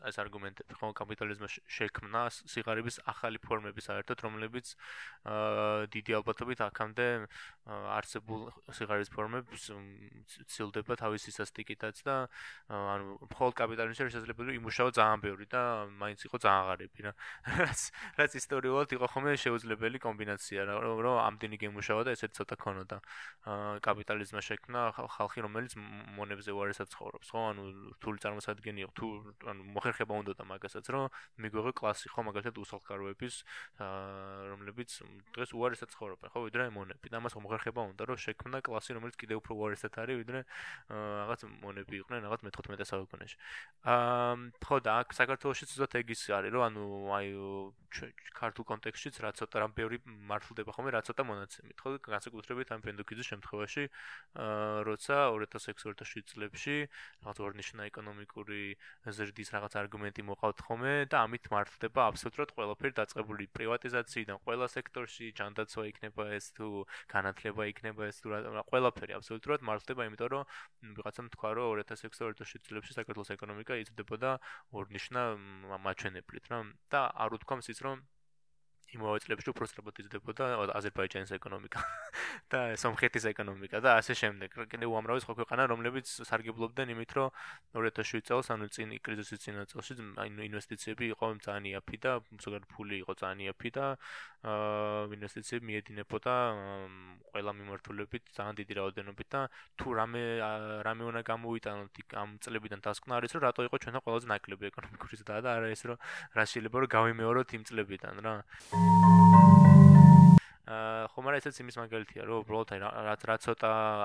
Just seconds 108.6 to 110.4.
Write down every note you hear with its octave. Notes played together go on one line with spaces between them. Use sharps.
G#2 F3 A#5
A#5
G#2 F3 C6
A#5
G2 D3 G3 C6
G2 D3 G3
G2 F3 A#5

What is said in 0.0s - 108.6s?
ეს არგუმენტები, ხო? კაპიტალიზმის შექმნა სიგარების ახალი ფორმები საერთოდ, რომლებიც აა დიდი ალბათობით აქამდე არსებულ სიგარის ფორმებს ცილდება თავისი სასტიკითაც და ანუ მხოლოდ კაპიტალიზმში შესაძლებელი იმუშავა ძალიან ბევრი და მაინც იყო ძალიან ღარიბი რა. რაც რაც ისტორიულად იყო ხომ შეუძლებელი კომბინაცია რა. რომ ამდენი გემუშავა და ესეც ცოტა ქონოდა. კაპიტალიზმა შექმნა ხალხი რომელიც მონებზე უარესად ცხოვრობს ხო? ანუ რთული წარმოსადგენია თუ ანუ მოხერხება უნდა და მაგასაც რომ მიგვიღო კლასი ხო მაგალითად უსახლკაროების რომლებიც დღეს უარესად ცხოვრობენ ხო? ვიდრე მონები. და მას მოხერხება უნდა რომ შექმნა კლასი რომელიც კიდევ უფრო უარესად არის ვიდრე რაღაც მონები იყვნენ რაღაც მე-15 საუკუნეში. აა ხო და აქ საქართველოსიც უბრალოდ ეგ ის არის რომ ანუ აი ქართულ კონტექსტშიც რა ცოტა რამ ბევრი მართლდება ხოლმე რა ცოტა მონაცემით ხო განსაკუთრებით ამ პენდუქიძის შემთხვევაში როცა 2006-2007 წლებში რაღაც ორნიშნა ეკონომიკური ზრდის რაღაც არგუმენტი მოყავთ ხოლმე და ამით მართლდება აბსოლუტურად ყველაფერი დაწყებული პრივატიზაციიდან ყველა სექტორში ჯანდაცვა იქნება ეს თუ განათლება იქნება ეს თუ ყველაფერი აბსოლუტურად მართლდება იმიტომ რომ ვიღაცამ თქვა რომ 2006-2007 წლებში საქართველოს ეკონომიკა იზრდებოდა ორნიშნა მაჩვენებლით რა. და არ უთქვამს ის რომ იმავე წლებში უფრო სწრაფად იზრდებოდა აზერბაიჯანის ეკონომიკა და სომხეთის ეკონომიკა და ასე შემდეგ. კიდე უამრავი სხვა ქვეყანა, რომლებიც სარგებლობდნენ იმით, რომ 2007 წელს, ანუ წინ კრიზისის წინა აი ინვესტიციები იყო ძალიან იაფი და ზოგადად ფული იყო ძალიან იაფი და აა ინვესტიციები მიედინებოდა ყველა მიმართულებით ძალიან დიდი რაოდენობით და თუ რამე რამე უნდა გამოვიტანოთ ამ წლებიდან დასკვნა არის, რომ რატო იყო ჩვენთან ყველაზე ნაკლები ეკონომიკური ზრდა და არა ეს რომ რა შეიძლება რომ გავიმეოროთ იმ წლებიდან რა.